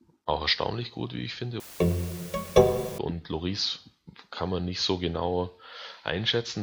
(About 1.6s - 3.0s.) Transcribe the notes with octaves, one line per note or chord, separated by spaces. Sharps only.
F2
C#5
D2 G2 B2 B3 G#5